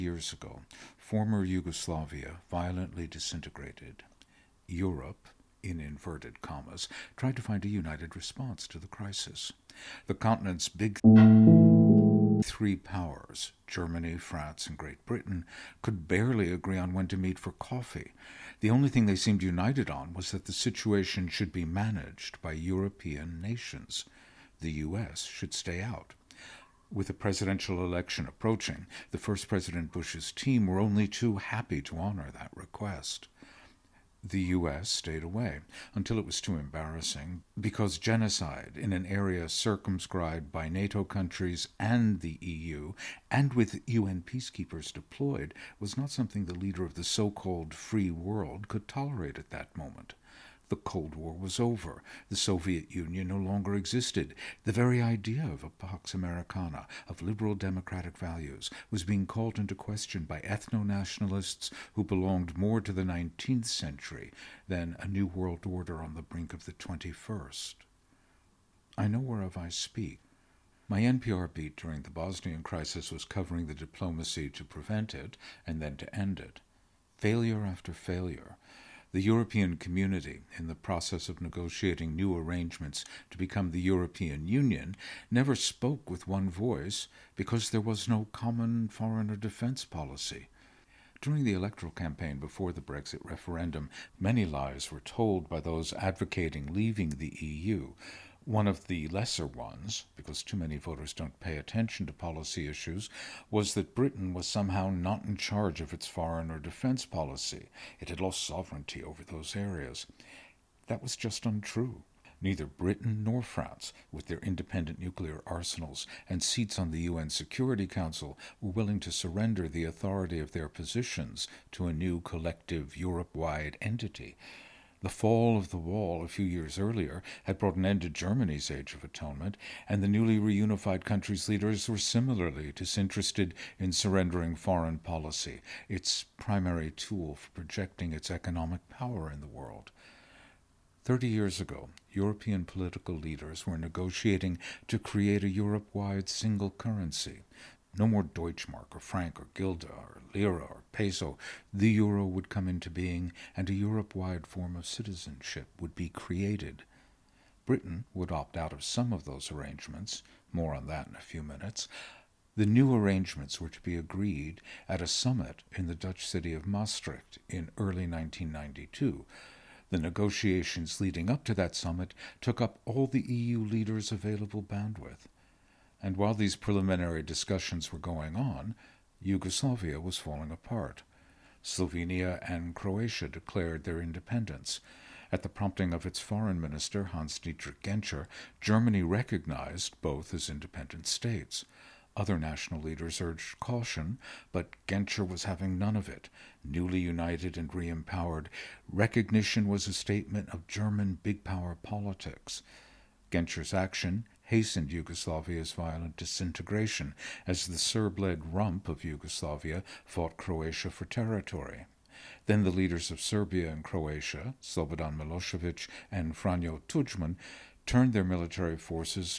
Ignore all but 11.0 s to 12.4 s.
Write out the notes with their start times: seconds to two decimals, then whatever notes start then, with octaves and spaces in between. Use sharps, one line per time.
11.04 A2
11.47 E3
11.89 G#3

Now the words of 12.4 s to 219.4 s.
three powers, Germany, France, and Great Britain, could barely agree on when to meet for coffee. The only thing they seemed united on was that the situation should be managed by European nations. The U.S. should stay out. With the presidential election approaching, the first President Bush's team were only too happy to honor that request. The U.S. stayed away until it was too embarrassing because genocide in an area circumscribed by NATO countries and the EU, and with UN peacekeepers deployed, was not something the leader of the so called free world could tolerate at that moment. The Cold War was over. The Soviet Union no longer existed. The very idea of a Pax Americana, of liberal democratic values, was being called into question by ethno nationalists who belonged more to the 19th century than a new world order on the brink of the 21st. I know whereof I speak. My NPR beat during the Bosnian crisis was covering the diplomacy to prevent it and then to end it. Failure after failure the European community, in the process of negotiating new arrangements to become the European Union, never spoke with one voice because there was no common foreign or defense policy. During the electoral campaign before the Brexit referendum, many lies were told by those advocating leaving the EU, one of the lesser ones, because too many voters don't pay attention to policy issues, was that Britain was somehow not in charge of its foreign or defense policy. It had lost sovereignty over those areas. That was just untrue. Neither Britain nor France, with their independent nuclear arsenals and seats on the UN Security Council, were willing to surrender the authority of their positions to a new collective Europe wide entity. The fall of the wall a few years earlier had brought an end to Germany's Age of Atonement, and the newly reunified country's leaders were similarly disinterested in surrendering foreign policy, its primary tool for projecting its economic power in the world. Thirty years ago, European political leaders were negotiating to create a Europe wide single currency, no more Deutschmark or franc or guilder or lira or peso. The euro would come into being, and a Europe wide form of citizenship would be created. Britain would opt out of some of those arrangements. More on that in a few minutes. The new arrangements were to be agreed at a summit in the Dutch city of Maastricht in early 1992. The negotiations leading up to that summit took up all the EU leaders' available bandwidth and while these preliminary discussions were going on, Yugoslavia was falling apart. Slovenia and Croatia declared their independence. At the prompting of its foreign minister, Hans Dietrich Genscher, Germany recognized both as independent states. Other national leaders urged caution, but Genscher was having none of it. Newly united and re empowered, recognition was a statement of German big power politics. Genscher's action hastened Yugoslavia's violent disintegration as the Serb led rump of Yugoslavia fought Croatia for territory. Then the leaders of Serbia and Croatia, Slobodan Milosevic and Franjo Tudjman, turned their military forces